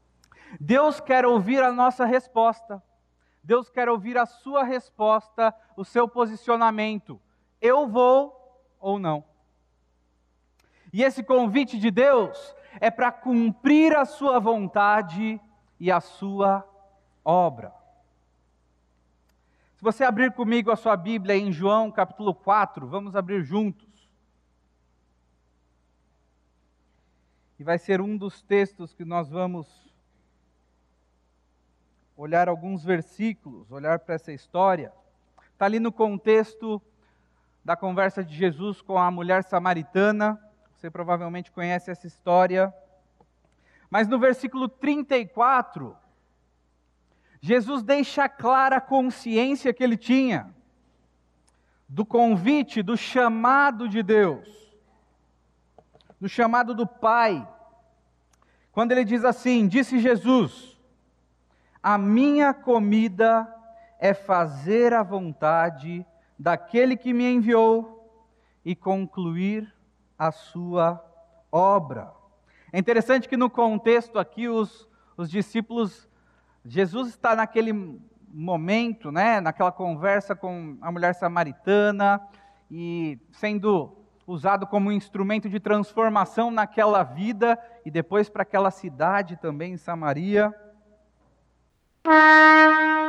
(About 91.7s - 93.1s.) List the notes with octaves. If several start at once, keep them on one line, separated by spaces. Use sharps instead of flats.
D#4